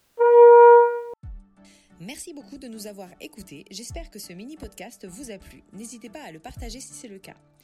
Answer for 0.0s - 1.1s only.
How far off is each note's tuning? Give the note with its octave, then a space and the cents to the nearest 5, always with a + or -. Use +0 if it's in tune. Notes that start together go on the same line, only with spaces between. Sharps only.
A#4 +35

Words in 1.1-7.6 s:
Merci beaucoup de nous avoir écoutés. J'espère que ce mini podcast vous a plu. N'hésitez pas à le partager si c'est le cas.